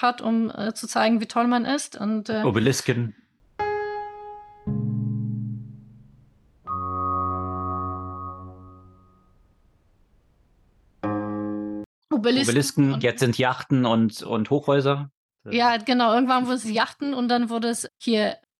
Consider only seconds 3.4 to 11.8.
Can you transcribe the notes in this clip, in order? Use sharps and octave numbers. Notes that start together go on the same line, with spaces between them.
G#4
A#2 C#3 G#3
F#2 C#6 D#6
G#2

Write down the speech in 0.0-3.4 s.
hat, um äh, zu zeigen, wie toll man ist. Und, äh, Obelisken.